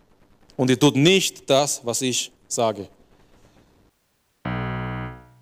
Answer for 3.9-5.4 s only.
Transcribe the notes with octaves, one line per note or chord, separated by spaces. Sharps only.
B1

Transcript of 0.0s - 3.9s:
und ihr tut nicht das, was ich sage?